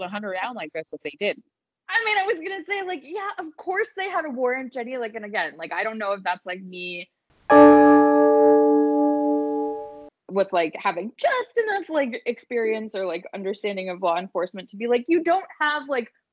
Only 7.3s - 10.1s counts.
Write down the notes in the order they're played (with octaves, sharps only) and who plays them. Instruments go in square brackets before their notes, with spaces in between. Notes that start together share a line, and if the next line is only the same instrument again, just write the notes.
[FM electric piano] D4 A4 D5 G#5